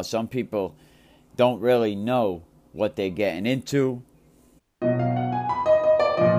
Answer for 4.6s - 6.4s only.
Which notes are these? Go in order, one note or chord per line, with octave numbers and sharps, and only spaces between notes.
B2 F#3 D#5
F5
F#5
G#5
B5
D#5
D#5
D5
A#2 F3 D#5